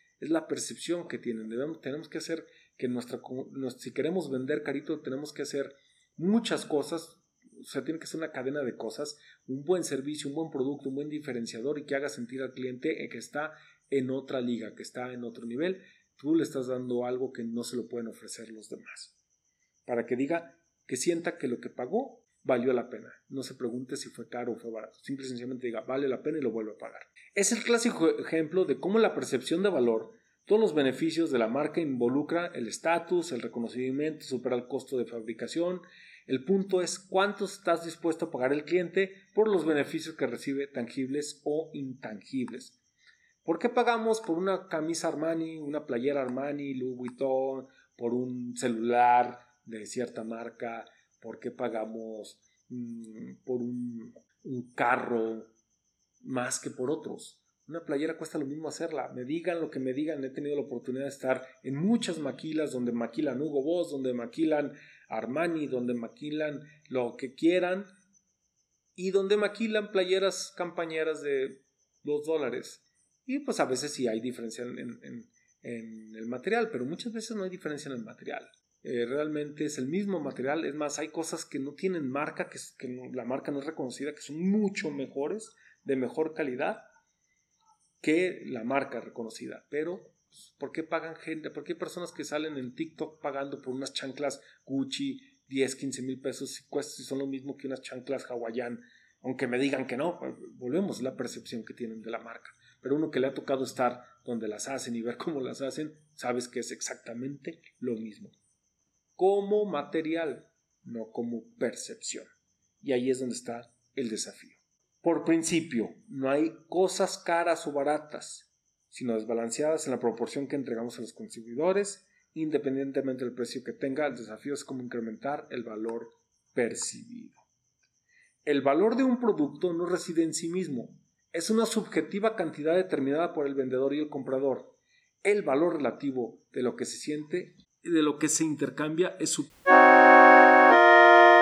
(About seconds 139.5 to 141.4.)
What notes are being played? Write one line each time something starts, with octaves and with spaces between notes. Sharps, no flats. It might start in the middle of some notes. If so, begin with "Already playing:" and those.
C4 D#4 F#4 C#5
F4 A#4 D#5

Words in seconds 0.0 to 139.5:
es la percepción que tienen. Debemos, tenemos que hacer que nuestra, si queremos vender carito, tenemos que hacer muchas cosas. O sea, tiene que ser una cadena de cosas, un buen servicio, un buen producto, un buen diferenciador y que haga sentir al cliente que está en otra liga, que está en otro nivel. Tú le estás dando algo que no se lo pueden ofrecer los demás. Para que diga, que sienta que lo que pagó valió la pena. No se pregunte si fue caro o fue barato. Simple y sencillamente diga, vale la pena y lo vuelve a pagar. Es el clásico ejemplo de cómo la percepción de valor, todos los beneficios de la marca involucra el estatus, el reconocimiento, supera el costo de fabricación. El punto es cuánto estás dispuesto a pagar el cliente por los beneficios que recibe tangibles o intangibles. ¿Por qué pagamos por una camisa Armani, una playera Armani, Louis Vuitton, por un celular de cierta marca? ¿Por qué pagamos mm, por un, carro más que por otros? Una playera cuesta lo mismo hacerla. Me digan lo que me digan. He tenido la oportunidad de estar en muchas maquilas donde maquilan Hugo Boss, donde maquilan Armani, donde maquilan lo que quieran y donde maquilan playeras campañeras de 2 dólares. Y pues a veces sí hay diferencia en, el material, pero muchas veces no hay diferencia en el material. Eh, realmente es el mismo material. Es más, hay cosas que no tienen marca, que, la marca no es reconocida, que son mucho mejores, de mejor calidad que la marca reconocida. Pero, pues, ¿por qué pagan gente? ¿Por qué personas que salen en TikTok pagando por unas chanclas Gucci 10, 15 mil pesos si, cuesta, son lo mismo que unas chanclas hawaiian? Aunque me digan que no, pues, volvemos la percepción que tienen de la marca. Pero uno que le ha tocado estar donde las hacen y ver cómo las hacen, sabes que es exactamente lo mismo como material, no como percepción. Y ahí es donde está el desafío. Por principio, no hay cosas caras o baratas, sino desbalanceadas en la proporción que entregamos a los consumidores, independientemente del precio que tenga. El desafío es cómo incrementar el valor percibido. El valor de un producto no reside en sí mismo, es una subjetiva cantidad determinada por el vendedor y el comprador. El valor relativo de lo que se siente de lo que se intercambia es su